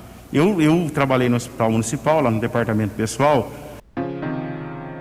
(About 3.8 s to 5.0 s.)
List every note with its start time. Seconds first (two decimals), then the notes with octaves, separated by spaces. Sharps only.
3.97 C#3 F3
4.22 C3 D#3